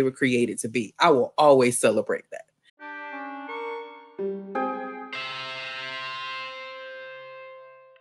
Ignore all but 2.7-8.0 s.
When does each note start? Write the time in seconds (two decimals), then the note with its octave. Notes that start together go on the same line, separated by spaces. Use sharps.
2.80 D4 G4
3.12 C#4
3.49 A#4 C#6
4.19 G3
4.55 C4 G#4 G5
5.13 C5 E5